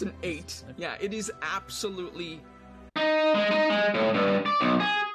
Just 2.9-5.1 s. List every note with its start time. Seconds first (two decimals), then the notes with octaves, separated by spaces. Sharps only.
2.96 D#4
3.35 G#3
3.51 D#4
3.70 G#3
3.94 A2
4.14 G2
4.46 D5
4.61 B1
4.80 G#4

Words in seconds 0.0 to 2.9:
an eight. Yeah, it is absolutely